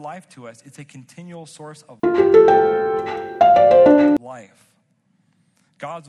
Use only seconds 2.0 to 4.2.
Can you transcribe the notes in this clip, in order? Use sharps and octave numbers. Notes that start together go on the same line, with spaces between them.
F4
G4
A4
G5
F5
D5
C5
D4